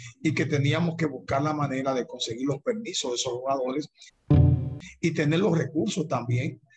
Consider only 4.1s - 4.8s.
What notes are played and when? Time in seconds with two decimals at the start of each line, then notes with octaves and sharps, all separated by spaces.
4.30 D3
4.33 F2
4.36 B2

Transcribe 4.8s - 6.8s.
y tener los recursos también,